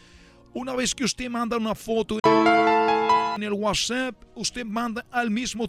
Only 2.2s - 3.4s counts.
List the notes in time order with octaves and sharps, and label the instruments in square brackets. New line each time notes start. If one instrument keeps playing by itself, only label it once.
[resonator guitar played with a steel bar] A3 E4 A4 [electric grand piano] B5
[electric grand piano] F5
A5
G#5
B5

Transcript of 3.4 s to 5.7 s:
en el WhatsApp, usted manda al mismo